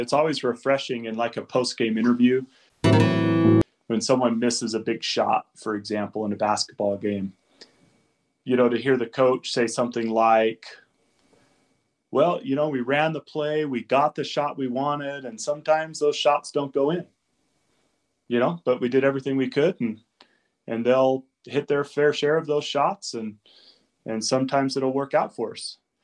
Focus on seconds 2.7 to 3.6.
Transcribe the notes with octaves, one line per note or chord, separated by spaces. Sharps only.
A2 E3 F#3 C4 F#4
D#3
E3
A2 F#3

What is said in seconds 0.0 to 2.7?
It's always refreshing in like a post game interview